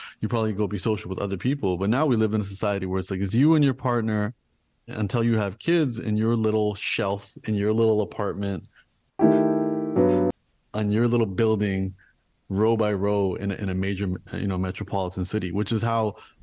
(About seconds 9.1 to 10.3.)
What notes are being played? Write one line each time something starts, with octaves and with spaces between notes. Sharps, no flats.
D#3 A3 E4 G4
G2 F#3 B3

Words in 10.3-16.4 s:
on your little building row by row in a, in a major, you know, metropolitan city, which is how